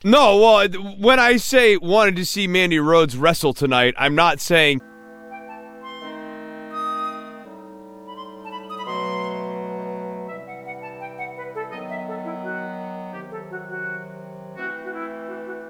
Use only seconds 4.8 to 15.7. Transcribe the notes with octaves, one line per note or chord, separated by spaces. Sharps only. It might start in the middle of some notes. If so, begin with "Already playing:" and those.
Already playing: E3 A3 C4
G5
A5
C6
D#3 A3 C4 D#4
D#6
A2 G3 D#4
B5
C6
A5
B5
D#6
B5
B2 F#3 A3 C6
C3 E3 G3 C4 E5
F#5
F#5
A5
G5
F#5
B4
A4
D#3 F#3 B3 D#5
E5
A4
E4
F#4
C3 D#3 F#3 G4
A4
F#4
F#4
E3 A3 C4 F#4
F#4
E4
F#4
F#4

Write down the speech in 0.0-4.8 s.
No, well, when I say wanted to see Mandy Rose wrestle tonight, I'm not saying